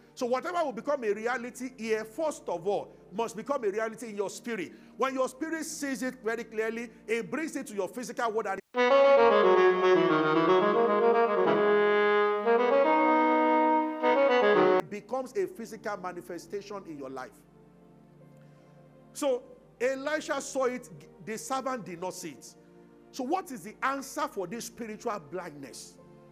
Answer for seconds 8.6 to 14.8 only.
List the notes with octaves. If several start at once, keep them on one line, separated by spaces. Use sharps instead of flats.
B3
C#4
C#4
A#3
G#3
F#3
F#3
F#3
E3
D#3
D#3
E3
F#3
G#3
A#3
G#3
A#3
A#3
G#3
F#3
C#3 E3 G#3
A#3
B3
C#4
B3 D#4
B3 D#4
C#4
B3
G#3
D#3 F#3